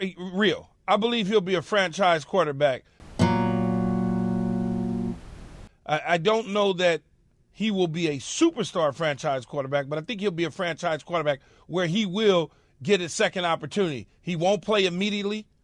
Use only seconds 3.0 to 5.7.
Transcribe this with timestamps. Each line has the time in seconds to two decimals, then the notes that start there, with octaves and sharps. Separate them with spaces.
3.19 A#2 F#3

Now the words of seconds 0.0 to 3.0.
real. I believe he'll be a franchise quarterback.